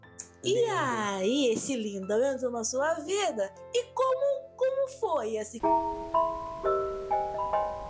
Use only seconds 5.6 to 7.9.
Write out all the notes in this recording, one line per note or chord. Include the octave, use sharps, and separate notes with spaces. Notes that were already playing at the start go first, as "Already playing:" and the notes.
E4 G#4 E5 G5 A#5
E5 B5 C6
G4 A#4 C5 D#5 E6
C5 D#5 G5 G#5
D#5 B5
B4 C#5 D#5 G5 G#5 C6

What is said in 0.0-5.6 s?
E Lindo. aí, esse lindo entrou na sua vida? E como, como foi, assim?